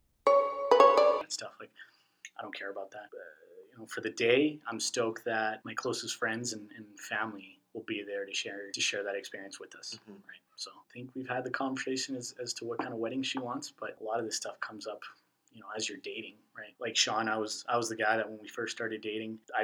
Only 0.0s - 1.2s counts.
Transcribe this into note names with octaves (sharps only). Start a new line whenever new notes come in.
C#5
B4
C#5
D5